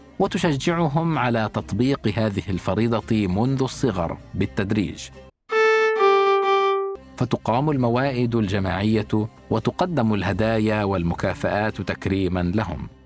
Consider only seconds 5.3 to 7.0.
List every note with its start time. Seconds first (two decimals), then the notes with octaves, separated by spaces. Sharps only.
5.52 A4
5.97 G4
6.43 G4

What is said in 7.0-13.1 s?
فتقام الموائد الجماعية وتقدم الهدايا والمكافآت تكريما لهم.